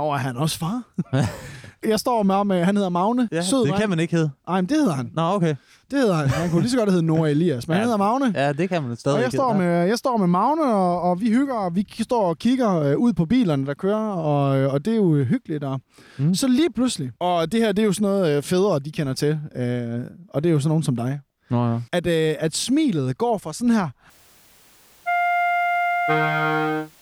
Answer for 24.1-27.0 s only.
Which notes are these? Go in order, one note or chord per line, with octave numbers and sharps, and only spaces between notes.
F5
D#3